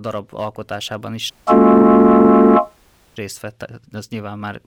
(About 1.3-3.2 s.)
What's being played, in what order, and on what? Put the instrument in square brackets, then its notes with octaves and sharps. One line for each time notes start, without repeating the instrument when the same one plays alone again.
[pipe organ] G#3 A#3 C#4 F4 F#4 A4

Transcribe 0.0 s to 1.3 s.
darab alkotásában is